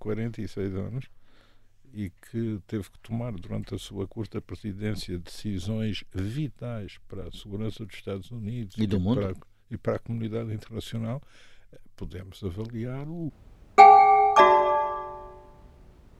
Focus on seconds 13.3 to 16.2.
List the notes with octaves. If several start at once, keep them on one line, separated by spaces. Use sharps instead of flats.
G#4 F5 G5 G#5
F#4 D5 E5 A5 D6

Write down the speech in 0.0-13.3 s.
46 anos e que teve que tomar durante a sua curta presidência decisões vitais para a segurança dos Estados Unidos e, do mundo. Para, e para a comunidade internacional, podemos avaliar o